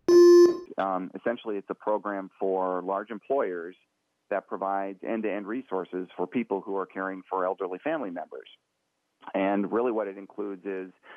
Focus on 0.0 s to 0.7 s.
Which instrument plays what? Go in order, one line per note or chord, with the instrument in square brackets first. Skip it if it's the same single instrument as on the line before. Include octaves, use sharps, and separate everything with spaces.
[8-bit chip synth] F4